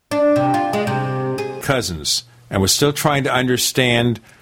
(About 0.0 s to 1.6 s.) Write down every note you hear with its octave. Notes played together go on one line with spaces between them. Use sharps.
D4
C3
F4
G#3
C3
G#4